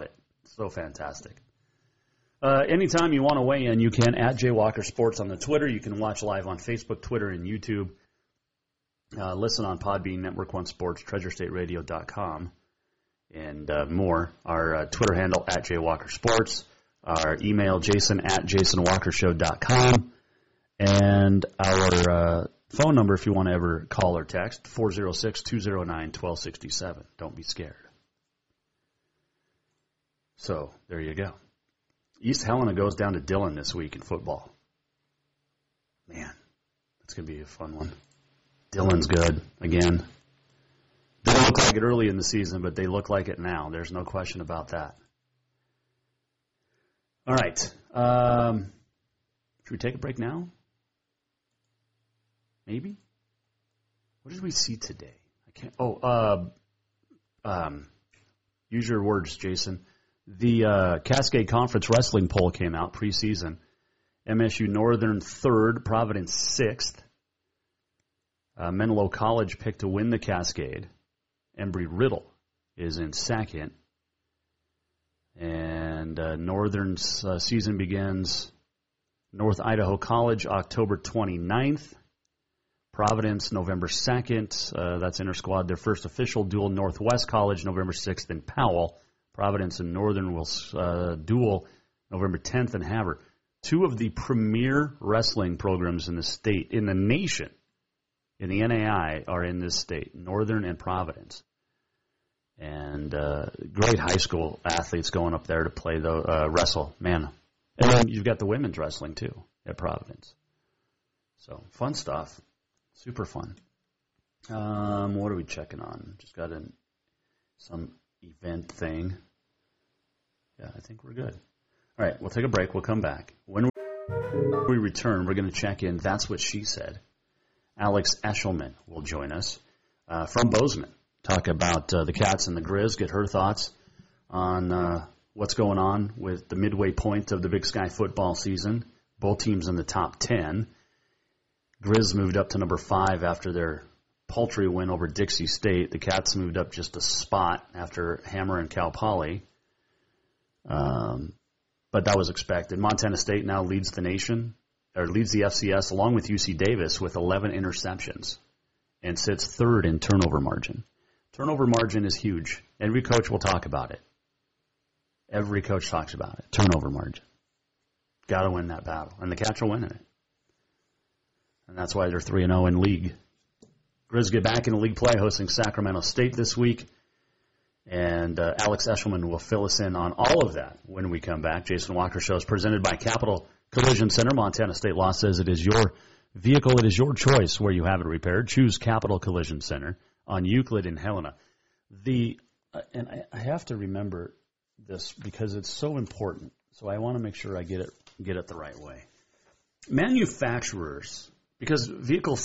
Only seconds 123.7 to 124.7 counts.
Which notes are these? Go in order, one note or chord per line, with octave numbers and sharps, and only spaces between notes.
G4 D#5
G#2 C3 F3 A#4
G#2 D3 A3 B4
C3 E3 D4 G#4 A4
D#5 F5 A5 D6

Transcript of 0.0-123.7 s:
it. So fantastic. Uh, anytime you want to weigh in, you can at Jay Walker Sports on the Twitter. You can watch live on Facebook, Twitter, and YouTube. Uh, listen on Podbean, Network One Sports, TreasureStateRadio.com, and uh, more. Our uh, Twitter handle at Jay Walker Sports. Our email Jason at JasonWalkerShow.com, and our uh, phone number if you want to ever call or text 406 209 1267. Don't be scared. So there you go. East Helena goes down to Dillon this week in football. Man, that's going to be a fun one. Dillon's good again. Didn't look like it early in the season, but they look like it now. There's no question about that. All right. Um, should we take a break now? Maybe. What did we see today? I can't. Oh, uh, um, use your words, Jason. The uh, Cascade Conference Wrestling poll came out preseason. MSU Northern third, Providence sixth. Uh, Menlo College picked to win the Cascade. Embry Riddle is in second. And uh, Northern's uh, season begins North Idaho College October 29th. Providence November 2nd. Uh, that's inter squad. Their first official duel Northwest College November 6th in Powell. Providence and Northern will uh, duel November 10th in Havre. Two of the premier wrestling programs in the state, in the nation, in the NAI, are in this state, Northern and Providence. And uh, great high school athletes going up there to play the uh, wrestle, man. And then you've got the women's wrestling too at Providence. So fun stuff, super fun. Um, what are we checking on? Just got in some event thing. Yeah, I think we're good. All right, we'll take a break. We'll come back. When